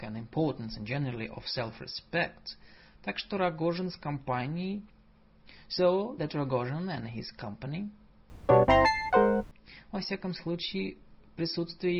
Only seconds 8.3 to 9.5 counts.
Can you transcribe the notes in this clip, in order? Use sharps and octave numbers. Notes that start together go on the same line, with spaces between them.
B2 G3 B3 D4 C#5
G1 C4 E4 A#5 C6
A5 C7
G#3 A#4 C5 F#5